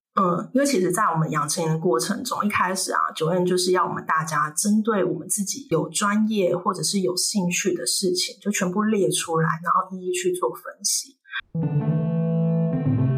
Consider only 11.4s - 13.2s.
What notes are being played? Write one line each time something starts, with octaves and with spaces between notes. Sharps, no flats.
E3
D3 D4
D3
A3
E3
E3
D3 C4
A2 C4
C3 A3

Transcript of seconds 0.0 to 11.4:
嗯，因为其实，在我们养成的过程中，一开始啊九院就是要我们大家针对我们自己有专业或者是有兴趣的事情，就全部列出来，然后一一去做分析。